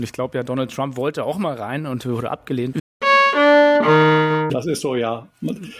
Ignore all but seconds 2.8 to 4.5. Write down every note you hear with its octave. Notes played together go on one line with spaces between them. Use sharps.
C#5
D4
D#3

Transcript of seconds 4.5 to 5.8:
Das ist so, ja.